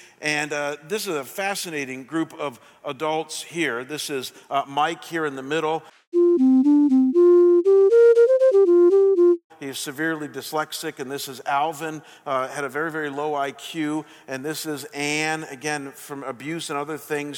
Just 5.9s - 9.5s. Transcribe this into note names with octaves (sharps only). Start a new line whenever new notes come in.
F4
C4
D4
C4
F4
G4
A#4
A#4
C5
C5
G4
F4
G4
F4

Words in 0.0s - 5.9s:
And uh, this is a fascinating group of adults here. This is uh, Mike here in the middle.